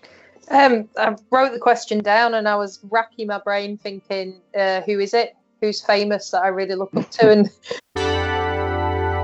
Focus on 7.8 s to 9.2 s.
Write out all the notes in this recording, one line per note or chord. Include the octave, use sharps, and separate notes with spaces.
F2 D4 G4 A4 F#5 B5